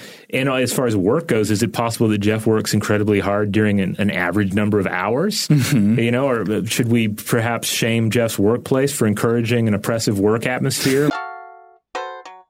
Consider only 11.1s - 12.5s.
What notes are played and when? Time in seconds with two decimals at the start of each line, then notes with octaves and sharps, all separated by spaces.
11.11 F#4 A4 F5
11.95 F#4 A4 B4 C5
12.25 F#3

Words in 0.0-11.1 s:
and as far as work goes, is it possible that Jeff works incredibly hard during an, an average number of hours? You know, or should we perhaps shame Jeff's workplace for encouraging an oppressive work atmosphere